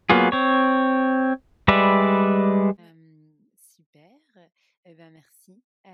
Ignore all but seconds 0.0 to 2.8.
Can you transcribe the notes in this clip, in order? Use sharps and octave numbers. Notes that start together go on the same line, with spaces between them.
F#3 A#3 B3 F4 G#4
C4 C#5
G3 G#3 B4 D5 E5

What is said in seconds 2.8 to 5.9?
super. Eh ben, merci